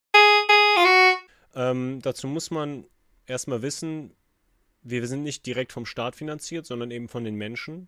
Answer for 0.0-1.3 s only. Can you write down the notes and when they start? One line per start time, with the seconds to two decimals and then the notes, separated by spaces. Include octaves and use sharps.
0.14 G#4
0.49 G#4
0.77 F4
0.85 F#4